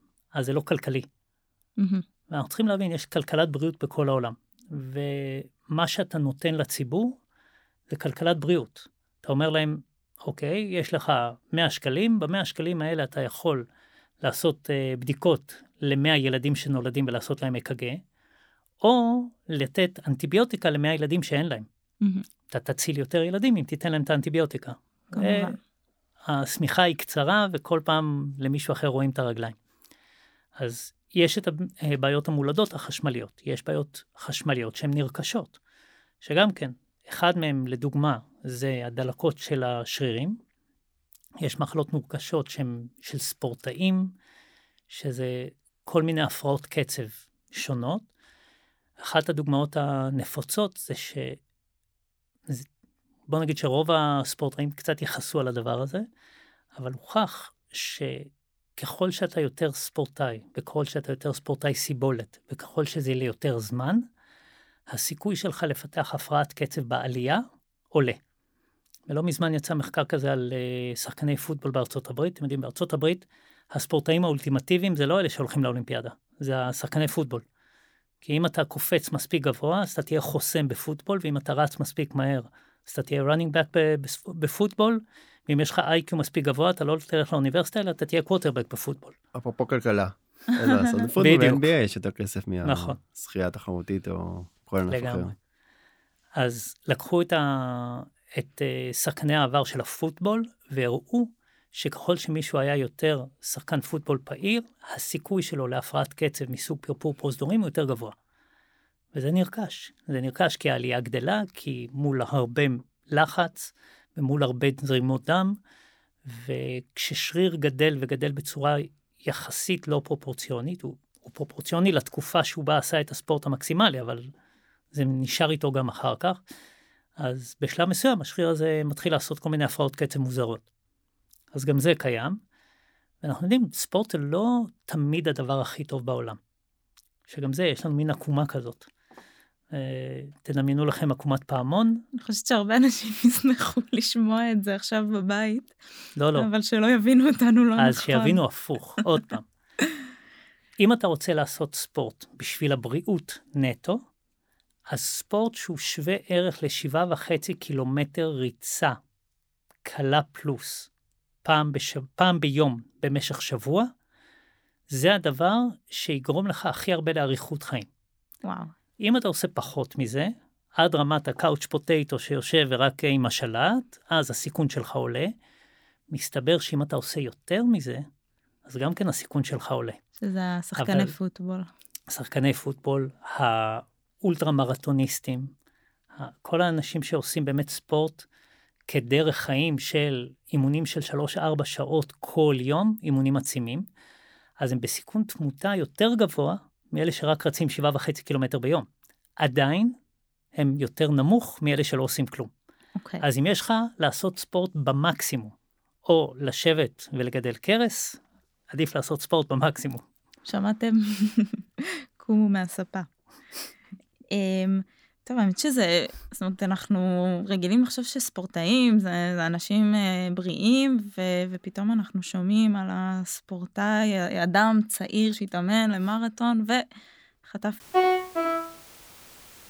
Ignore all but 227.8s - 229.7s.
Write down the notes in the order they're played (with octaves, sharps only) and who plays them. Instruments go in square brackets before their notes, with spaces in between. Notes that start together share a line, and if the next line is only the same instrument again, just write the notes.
[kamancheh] F#4
E4